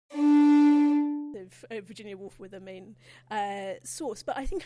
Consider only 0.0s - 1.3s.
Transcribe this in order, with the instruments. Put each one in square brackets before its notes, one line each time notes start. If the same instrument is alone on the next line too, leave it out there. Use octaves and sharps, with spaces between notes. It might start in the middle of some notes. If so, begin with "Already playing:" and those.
[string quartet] D4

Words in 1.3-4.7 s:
of, of Virginia Woolf were the main uh, source. But I think